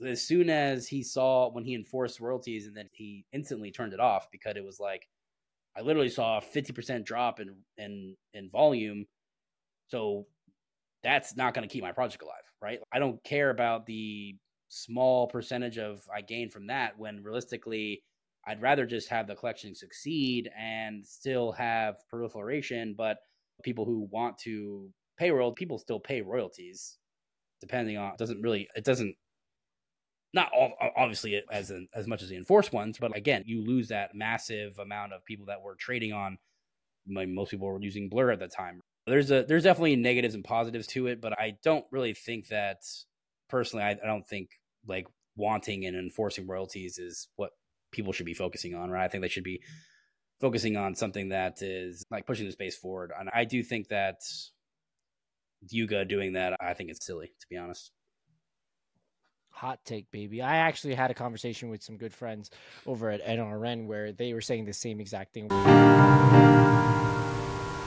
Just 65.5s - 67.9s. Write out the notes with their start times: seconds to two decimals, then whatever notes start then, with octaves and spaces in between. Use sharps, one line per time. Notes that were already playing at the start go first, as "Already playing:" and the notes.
Already playing: G2
65.65 A#2 D#3 G3 A#3 D4
65.94 C#3
65.98 G2 C3
66.20 B2
66.31 D#3 G3 A#3 D4
66.43 A#2
66.65 A2